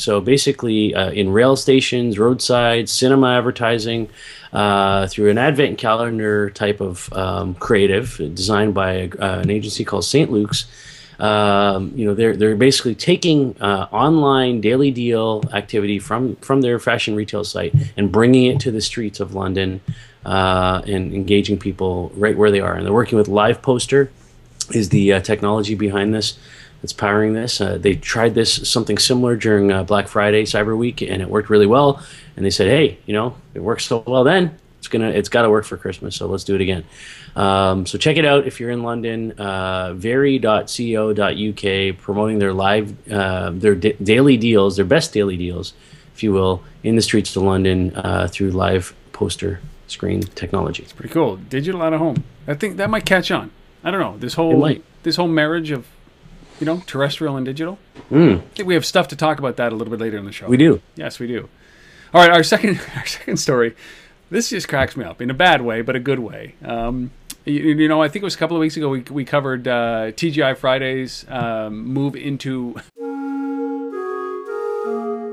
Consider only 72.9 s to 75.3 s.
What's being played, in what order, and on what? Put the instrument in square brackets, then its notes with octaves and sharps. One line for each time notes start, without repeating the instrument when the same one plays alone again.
[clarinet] C#4 [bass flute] A#4
[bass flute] F#4 [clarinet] G#4
[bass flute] G#4 [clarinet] A#4
[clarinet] A#3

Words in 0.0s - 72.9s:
So basically, uh, in rail stations, roadside, cinema advertising, through an advent calendar type of um, creative designed by an agency called St. Luke's. Um, you know, they're they're basically taking uh, online daily deal activity from from their fashion retail site and bringing it to the streets of London uh, and engaging people right where they are. And they're working with Live Poster, is the uh, technology behind this that's powering this. Uh, they tried this something similar during uh, Black Friday, Cyber Week, and it worked really well. And they said, "Hey, you know, it worked so well then. It's gonna, it's got to work for Christmas. So let's do it again." Um, so check it out if you're in London. Uh, Very.co.uk promoting their live, uh, their da- daily deals, their best daily deals, if you will, in the streets of London uh, through live poster screen technology. It's pretty cool. Digital out of home. I think that might catch on. I don't know. This whole this whole marriage of you know terrestrial and digital. Mm, I think we have stuff to talk about that a little bit later in the show. we do. Yes, we do. All right, our second our second story. This just cracks me up in a bad way, but a good way. Um, you, you know, I think it was a couple of weeks ago we, we covered uh, TGI Fridays um, move into